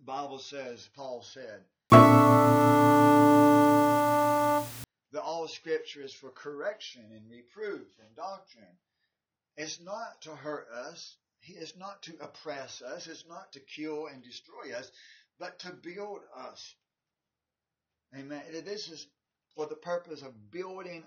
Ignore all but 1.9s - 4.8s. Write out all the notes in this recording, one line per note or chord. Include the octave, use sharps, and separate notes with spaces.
A#2 D3 C4 D4 E5 C#6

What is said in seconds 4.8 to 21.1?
that all scripture is for correction and reproof and doctrine. It's not to hurt us. It's not to oppress us. It's not to kill and destroy us, but to build us. Amen. This is for the purpose of building